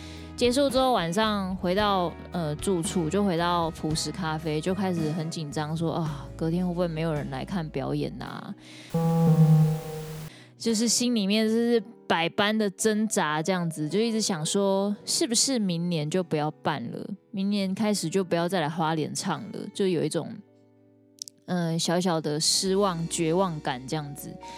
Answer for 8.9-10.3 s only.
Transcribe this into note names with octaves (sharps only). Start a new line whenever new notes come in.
E3
D#3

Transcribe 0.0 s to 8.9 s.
结束之后，晚上回到呃住处，就回到朴实咖啡，就开始很紧张，说啊，隔天会不会没有人来看表演啊？